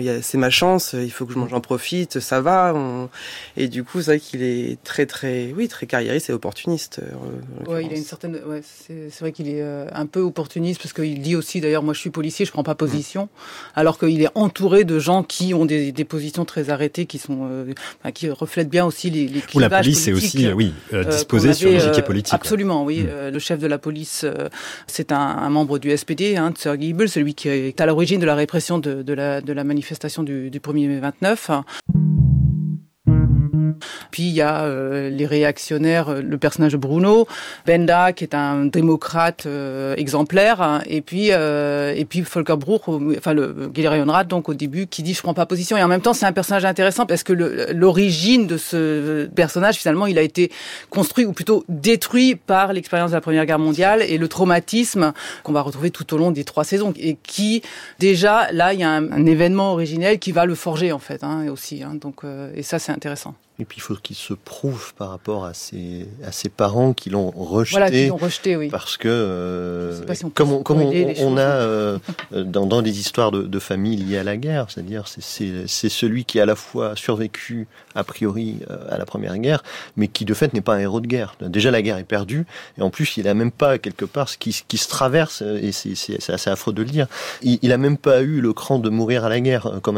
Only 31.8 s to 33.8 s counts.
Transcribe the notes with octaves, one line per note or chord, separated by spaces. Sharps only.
F3
D#3 G3
D2 C3
C2 A#2 D#3
D3
D#3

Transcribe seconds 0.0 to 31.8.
c'est ma chance, il faut que j'en profite, ça va, on... et du coup c'est vrai qu'il est très très oui très carriériste et opportuniste. Euh, ouais, il a une certaine, ouais, c'est vrai qu'il est euh, un peu opportuniste parce qu'il dit aussi d'ailleurs moi je suis policier, je prends pas position, alors qu'il est entouré de gens qui ont des, des positions très arrêtées, qui sont, euh, qui reflètent bien aussi les, les Où la police est aussi, euh, oui, euh, disposée sur l'échiquier politique. Absolument, oui. Mm. le chef de la police, c'est un, un, membre du SPD, hein, Sir Giebel, celui qui est à l'origine de la répression de, de, la, de la manifestation du, du 1er mai 29.